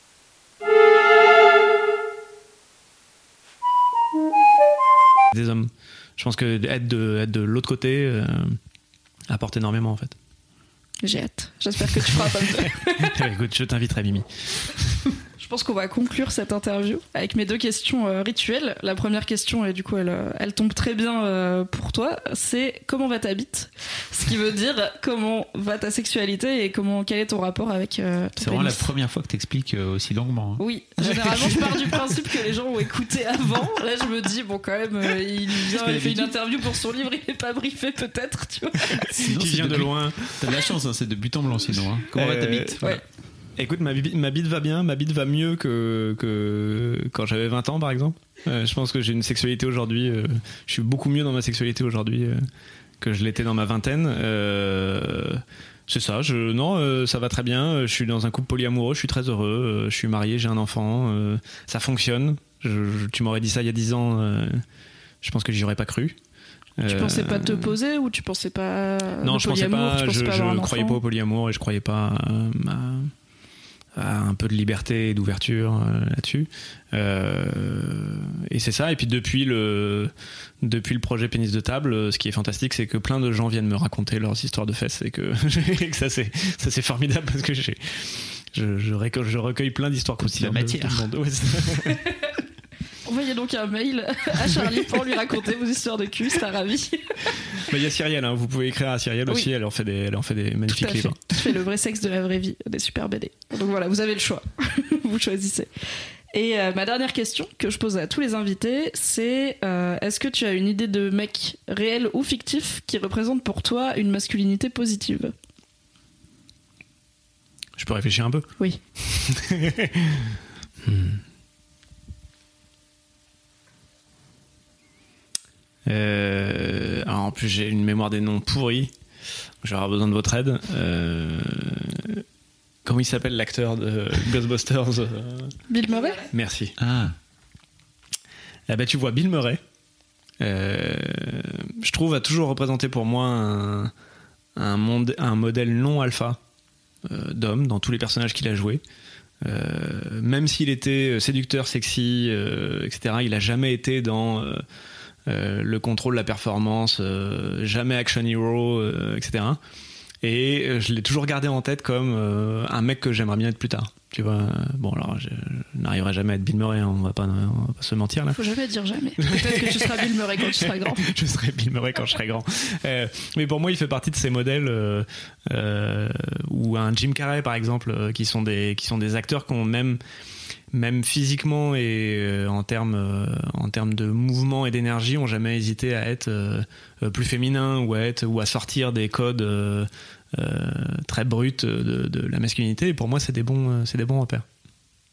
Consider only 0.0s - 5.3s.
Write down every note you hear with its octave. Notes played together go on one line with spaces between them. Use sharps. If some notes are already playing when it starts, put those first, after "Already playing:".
G#4 A4 F5
B5
A#5
D#4
G#5
D5
C6
C6
G5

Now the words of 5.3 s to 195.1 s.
des hommes. Je pense que être de, être de l'autre côté euh, apporte énormément en fait. j'ai hâte j'espère que tu feras pas de Écoute, je t'inviterai Mimi. Je pense qu'on va conclure cette interview avec mes deux questions euh, rituelles. La première question, et du coup elle, euh, elle tombe très bien euh, pour toi, c'est comment va ta bite? Ce qui veut dire comment va ta sexualité et comment quel est ton rapport avec euh, ton C'est vraiment la première fois que t'expliques euh, aussi longuement. hein. Oui, généralement je pars du principe que les gens ont écouté avant. Là je me dis, bon quand même, euh, il vient, il fait une interview pour son livre, il est pas briefé peut-être, tu vois. Sinon, qui vient de loin. T'as de la chance, hein, c'est de but en blanc sinon. hein. Comment va ta bite? ouais. Écoute, ma, ma bite va bien, ma bite va mieux que, que quand j'avais 20 ans par exemple. Euh, je pense que j'ai une sexualité aujourd'hui, euh, je suis beaucoup mieux dans ma sexualité aujourd'hui euh, que je l'étais dans ma vingtaine. C'est ça, je, non, ça va très bien. Je suis dans un couple polyamoureux, je suis très heureux. je suis marié, j'ai un enfant, ça fonctionne. Je- je- tu m'aurais dit ça il y a 10 ans, je pense que j'y aurais pas cru. Tu pensais pas te poser ou tu pensais pas non, je pensais pas, je, pas je croyais pas au polyamour et je croyais pas à, à un peu de liberté et d'ouverture euh, là-dessus. Euh, et c'est ça. Et puis depuis le depuis le projet Pénis de table, euh, ce qui est fantastique, c'est que plein de gens viennent me raconter leurs histoires de fesses et que, et que ça c'est ça c'est formidable parce que j'ai je, je, récolte- je recueille plein d'histoires croustillantes de matière. Ouais, Envoyez donc un mail à Charlie pour lui raconter vos histoires de cul, sera ravi. Mais il y a Cyrielle, hein, vous pouvez écrire à Cyrielle Oui. aussi, elle en fait des, elle en fait des magnifiques livres. Je fais le vrai sexe de la vraie vie, des super BD. Donc voilà, vous avez le choix. vous choisissez. Et euh, ma dernière question que je pose à tous les invités, c'est euh, est-ce que tu as une idée de mec réel ou fictif qui représente pour toi une masculinité positive? Je peux réfléchir un peu. Oui. Euh, alors en plus, j'ai une mémoire des noms pourris. J'aurai besoin de votre aide. Euh, comment il s'appelle l'acteur de Ghostbusters euh, Bill Murray? Merci. Ah, Ah bah, tu vois, Bill Murray, euh, je trouve, a toujours représenté pour moi un, un, monde, un modèle non alpha euh, d'homme dans tous les personnages qu'il a joués. Euh, même s'il était séducteur, sexy, euh, etc., il a jamais été dans euh, le contrôle la performance, euh, jamais action hero, euh, etc. Et euh, je l'ai toujours gardé en tête comme un mec que j'aimerais bien être plus tard. Tu vois, bon alors je, je n'arriverai jamais à être Bill Murray, hein, on va pas, on va pas se mentir là. Faut jamais dire jamais. Peut-être que tu seras Bill Murray quand tu seras grand. je serai Bill Murray quand je serai grand. Mais pour moi, il fait partie de ces modèles ou un Jim Carrey par exemple, qui sont des qui sont des acteurs qui ont même même physiquement et euh, en termes euh, en termes de mouvement et d'énergie, ont jamais hésité à être euh, plus féminin ou à être ou à sortir des codes euh, euh, très bruts de, de la masculinité. Et pour moi, c'est des bons c'est des bons repères.